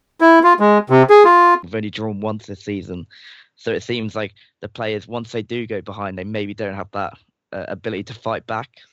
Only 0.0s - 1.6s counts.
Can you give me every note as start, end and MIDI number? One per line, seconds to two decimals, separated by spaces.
0.21 0.39 64
0.43 0.53 65
0.60 0.78 56
0.90 1.03 48
1.10 1.23 68
1.25 1.54 65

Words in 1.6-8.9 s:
We've only drawn once this season, so it seems like the players once they do go behind, they maybe don't have that uh, ability to fight back.